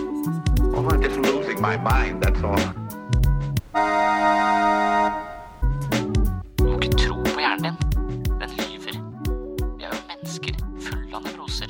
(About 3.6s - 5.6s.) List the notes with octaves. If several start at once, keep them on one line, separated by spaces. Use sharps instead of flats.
G#3 D#4 F5 F#5 A#5 D#6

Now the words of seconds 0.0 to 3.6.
Well, I'm just losing my mind, that's all.